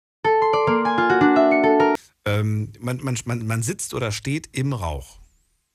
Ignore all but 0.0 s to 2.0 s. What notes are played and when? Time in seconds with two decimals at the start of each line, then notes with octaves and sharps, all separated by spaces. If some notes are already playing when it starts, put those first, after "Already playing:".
0.24 A4
0.42 C6
0.53 D5
0.67 A#3
0.85 G#5
0.98 F4
1.10 F#4
1.21 D4
1.36 E5
1.51 C#7
1.63 A4
1.80 A#4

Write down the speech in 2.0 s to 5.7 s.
Ähm, man, man, man, man sitzt oder steht im Rauch.